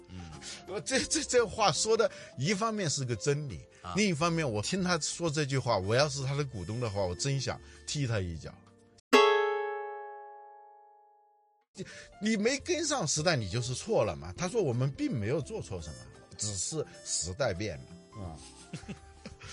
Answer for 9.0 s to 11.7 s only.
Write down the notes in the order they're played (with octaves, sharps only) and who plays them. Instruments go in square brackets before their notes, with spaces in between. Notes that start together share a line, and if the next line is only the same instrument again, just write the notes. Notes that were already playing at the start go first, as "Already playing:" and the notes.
[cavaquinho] G#4 A4 C#5 E5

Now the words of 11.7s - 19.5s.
你没跟上时代，你就是错了嘛。他说我们并没有做错什么，只是时代变了啊。